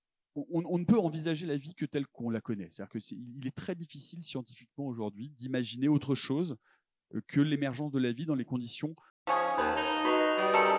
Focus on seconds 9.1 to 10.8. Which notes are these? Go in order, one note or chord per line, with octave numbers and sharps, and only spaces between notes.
F3 C#4 G#4
D#2 B4 A5
D#4
F#4 B4 D#5 B5
G3 D#6
C#4 A4 A#4